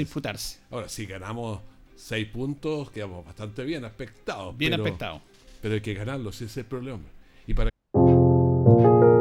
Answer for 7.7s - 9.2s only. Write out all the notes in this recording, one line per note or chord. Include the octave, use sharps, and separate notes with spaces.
F2 C3 F3 G#4
A#2 F3 A#4
G#4
A#4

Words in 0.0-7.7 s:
disputarse. Ahora, si ganamos seis puntos, quedamos bastante bien aspectados. Bien aspectados. Pero hay que ganarlos, ese es el problema. Y para